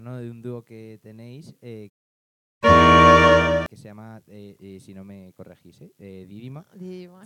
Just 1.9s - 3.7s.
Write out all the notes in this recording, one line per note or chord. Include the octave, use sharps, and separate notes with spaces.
E2 D#4 A#4 D5 C#6